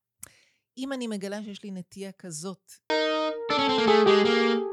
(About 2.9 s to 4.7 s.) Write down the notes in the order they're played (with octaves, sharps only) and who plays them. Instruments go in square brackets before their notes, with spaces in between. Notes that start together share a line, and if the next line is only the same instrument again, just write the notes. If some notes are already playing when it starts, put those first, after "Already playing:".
Already playing: [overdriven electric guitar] D#4 [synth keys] A#4
[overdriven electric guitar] D4 [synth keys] A4
[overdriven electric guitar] C#4
C4
A#3
[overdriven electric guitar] A3 [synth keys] G#4
[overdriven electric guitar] G#3 [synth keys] G4
[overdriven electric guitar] A#3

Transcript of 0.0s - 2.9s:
אם אני מגלה שיש לי נטייה כזאת